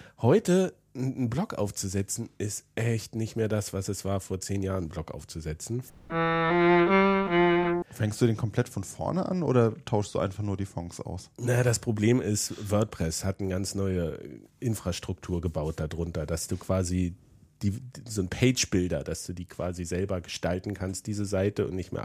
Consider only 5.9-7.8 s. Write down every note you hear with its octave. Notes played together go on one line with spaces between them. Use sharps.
E3
F3
G3
F3